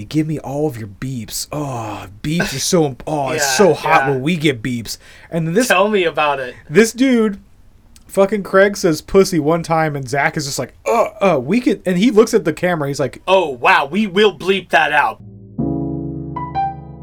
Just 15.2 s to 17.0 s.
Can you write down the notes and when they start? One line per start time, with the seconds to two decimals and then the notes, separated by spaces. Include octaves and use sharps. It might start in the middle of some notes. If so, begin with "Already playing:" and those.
Already playing: A1 G2
15.58 D2 C#3 E3
16.36 B5
16.55 G5